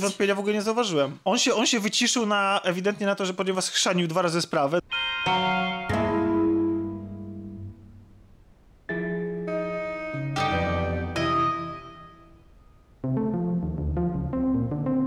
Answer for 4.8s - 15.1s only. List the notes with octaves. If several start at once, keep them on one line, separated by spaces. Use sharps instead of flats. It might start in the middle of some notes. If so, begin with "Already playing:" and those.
C5 A#5 F6 D#7 G7
F#3 F5 C#6
G2 G#3 A#3 E4
F3 E4 G#4 A6
D#4
C#3 D#5
G2 D3 D#4 E4 G4
F2 B2 E3 B3 B4 D5 G6
C3 E3 D4 E4 G4 D#5
C3
A3
F3
D#2
D2
F3
C#2
C4
A#2
D3
C4